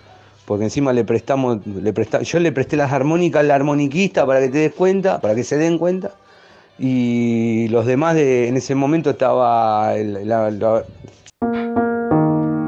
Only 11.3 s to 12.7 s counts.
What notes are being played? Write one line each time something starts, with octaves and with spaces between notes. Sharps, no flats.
A#3
A#3
D#3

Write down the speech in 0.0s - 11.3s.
porque encima le prestamos, le presta, yo le presté las armónicas al armoniquista para que te des cuenta, para que se den cuenta. Y los demás, de, en ese momento estaba la,